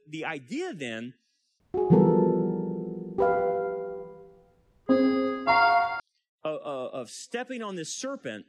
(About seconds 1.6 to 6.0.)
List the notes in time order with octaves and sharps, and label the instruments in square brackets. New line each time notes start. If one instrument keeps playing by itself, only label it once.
[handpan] F#4 G#4
E3 F3 G3 B3 A4 A#4
G4 B4 F5
[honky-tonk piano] C4 [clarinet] G#4
[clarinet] F5 [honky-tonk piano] F#5 A#5 C#6